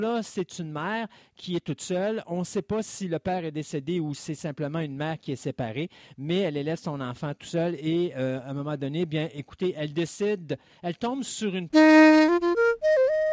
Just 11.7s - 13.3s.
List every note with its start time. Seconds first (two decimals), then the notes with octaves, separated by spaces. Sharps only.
11.73 D#4
12.29 F4
12.41 F4
12.56 A#4
12.83 D#5
12.97 C5
13.10 D#5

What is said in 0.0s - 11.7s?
là, c'est une mère qui est toute seule. On ne sait pas si le père est décédé ou c'est simplement une mère qui est séparée, mais elle élève son enfant tout seul et euh, à un moment donné, bien écoutez, elle décide, elle tombe sur une